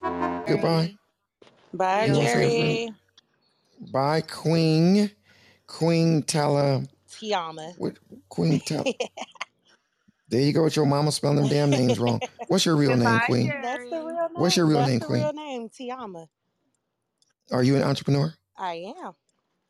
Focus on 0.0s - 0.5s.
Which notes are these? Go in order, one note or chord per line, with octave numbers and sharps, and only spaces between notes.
F2 E4 F#4
D#4 F4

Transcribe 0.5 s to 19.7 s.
goodbye? Bye, You want to say a friendly Jerry. bye, Queen, Queen Tella, Tiama. what Queen Tella? There you go with your mama spelling them damn names wrong. What's your real name, Goodbye, Queen? That's the Jerry. real What's your name. real That's name, the real name, Tiama. Are you an entrepreneur? I am.